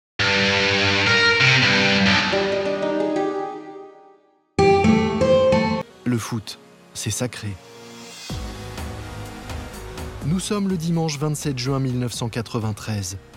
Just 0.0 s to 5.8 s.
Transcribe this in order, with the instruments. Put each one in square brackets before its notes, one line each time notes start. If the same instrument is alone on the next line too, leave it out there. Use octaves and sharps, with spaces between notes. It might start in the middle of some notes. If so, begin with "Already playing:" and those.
[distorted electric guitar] G2
A#4
C3
G2
B1
[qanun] G3
D#5
D4
D#4
G#4
G4
[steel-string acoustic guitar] G4
A3
C5
A3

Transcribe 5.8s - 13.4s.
le foot, c'est sacré. Nous sommes le dimanche 27 juin 1993.